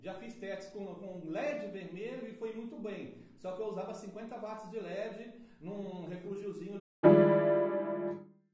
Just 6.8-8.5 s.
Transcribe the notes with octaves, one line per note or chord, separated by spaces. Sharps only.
D#3 F3 G3 G#3 D4 E4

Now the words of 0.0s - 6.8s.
Já fiz testes com, com LED vermelho e foi muito bem. Só que eu usava 50 watts de LED num refúgiozinho